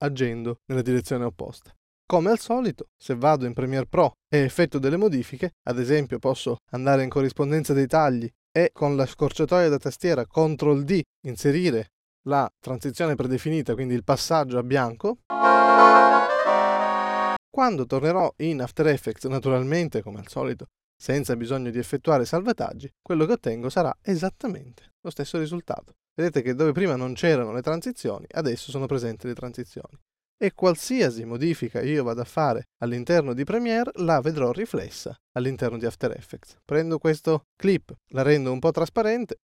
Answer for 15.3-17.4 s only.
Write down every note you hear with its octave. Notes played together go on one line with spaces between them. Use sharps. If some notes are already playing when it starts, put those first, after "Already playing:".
Already playing: A3 C#4 F4
A#4 C5
A#4
A4 B4
A#4 C5
B4 C#5
C5 D5
D#5
G#3 C4 D#4 F#4 D5 E5
C#5 D#5